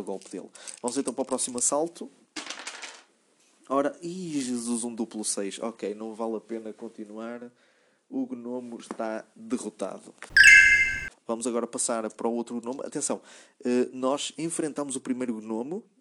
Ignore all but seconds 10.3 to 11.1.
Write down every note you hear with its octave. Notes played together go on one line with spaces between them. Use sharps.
G6 G#6 C7 E7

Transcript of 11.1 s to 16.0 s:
Vamos agora passar para o outro gnomo. Atenção, eh, nós enfrentamos o primeiro gnomo,